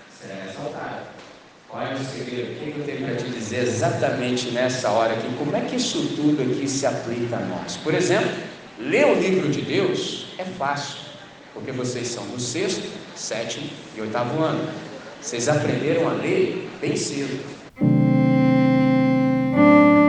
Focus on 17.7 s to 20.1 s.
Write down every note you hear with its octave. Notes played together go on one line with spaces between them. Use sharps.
C3 D#3 F#3 A3 C4 D4
A2 F#3 A3 C#4 D4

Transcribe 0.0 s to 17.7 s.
será exaltado. Qual é o segredo? O que eu tenho para te dizer exatamente nessa hora aqui? Como é que isso tudo aqui se aplica a nós? Por exemplo, ler o livro de Deus é fácil, porque vocês são do sexto, sétimo e oitavo ano. Vocês aprenderam a ler bem cedo.